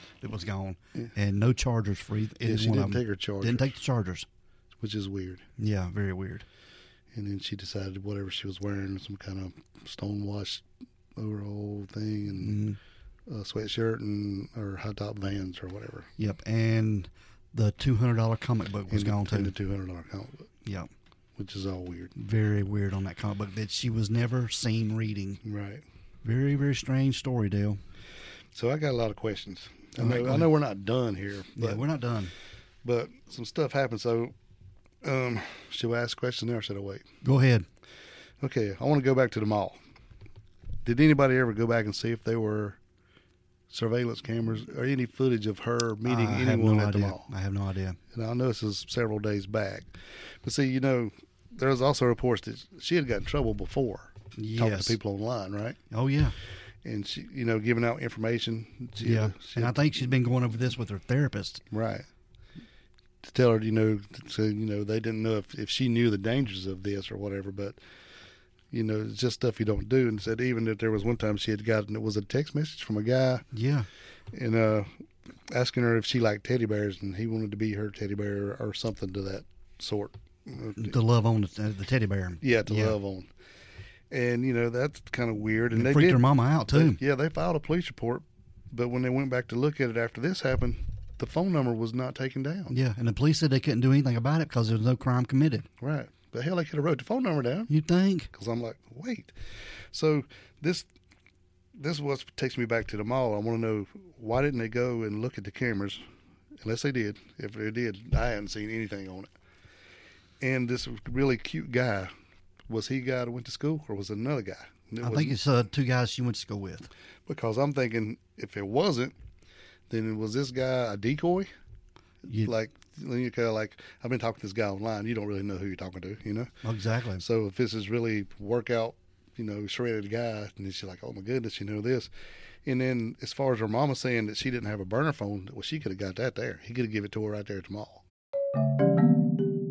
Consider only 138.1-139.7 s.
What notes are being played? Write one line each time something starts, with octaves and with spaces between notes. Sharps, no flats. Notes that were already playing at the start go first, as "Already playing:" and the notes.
C#5
C#3 A3 E5
E3 F3 G3 C#4 G4 D5
D#3 F#3 G3 A#3 B3
G4